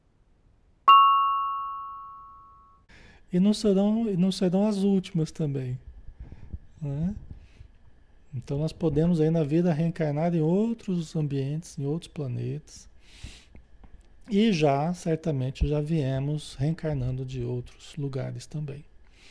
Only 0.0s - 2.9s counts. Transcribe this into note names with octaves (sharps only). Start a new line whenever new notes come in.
C#6 E6 F7